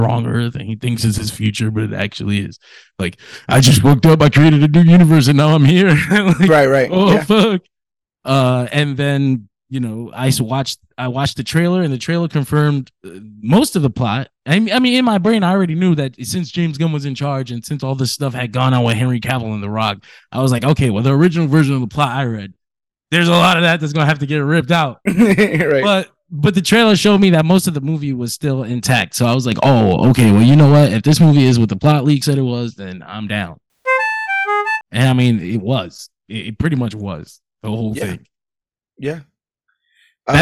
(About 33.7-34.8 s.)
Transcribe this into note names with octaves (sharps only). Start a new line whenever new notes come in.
C5
A5
G5
G#4
A5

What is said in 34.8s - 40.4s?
And I mean, it was. It, it pretty much was the whole Yeah. thing. yeah. That